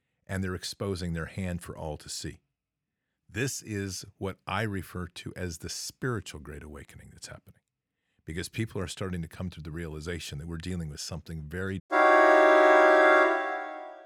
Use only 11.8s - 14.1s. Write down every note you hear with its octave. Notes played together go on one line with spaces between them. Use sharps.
D#4 E4 F#4 G4 C#5 F5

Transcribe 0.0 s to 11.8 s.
And they're exposing their hand for all to see. This is what I refer to as the spiritual great awakening that's happening because people are starting to come to the realization that we're dealing with something very